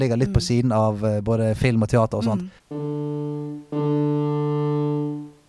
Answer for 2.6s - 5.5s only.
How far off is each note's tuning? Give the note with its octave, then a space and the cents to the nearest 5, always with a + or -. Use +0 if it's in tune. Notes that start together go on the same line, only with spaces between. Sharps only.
D3 +10
D3 +10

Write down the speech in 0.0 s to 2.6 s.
ligger litt på siden av eh, både film og teater og sånt.